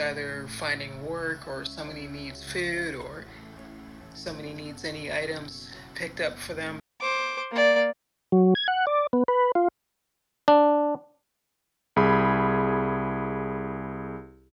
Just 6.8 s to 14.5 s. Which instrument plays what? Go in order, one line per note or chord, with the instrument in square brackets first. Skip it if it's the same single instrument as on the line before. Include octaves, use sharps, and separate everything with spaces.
[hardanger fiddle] C5 D6
A#3 D5
[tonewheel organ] F#3
G#6
F#5
D5
B3
B4
F4
[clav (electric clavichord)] D4
[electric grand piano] C2 G#4 B5